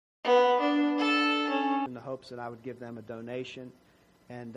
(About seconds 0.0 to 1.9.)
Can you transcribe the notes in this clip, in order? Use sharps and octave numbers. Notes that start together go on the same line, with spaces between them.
B3
D4
A4 A5
C#4